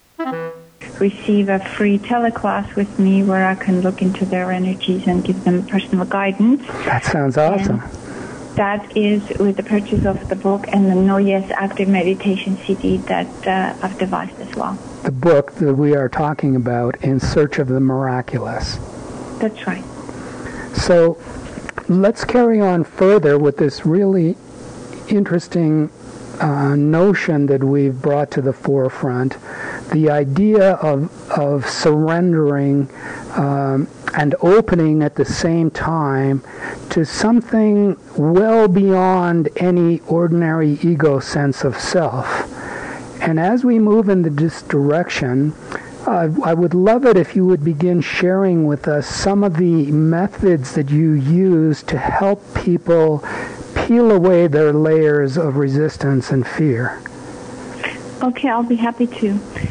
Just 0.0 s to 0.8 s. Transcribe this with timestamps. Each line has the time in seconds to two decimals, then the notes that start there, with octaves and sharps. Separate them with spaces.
0.19 E4
0.25 C4
0.32 E3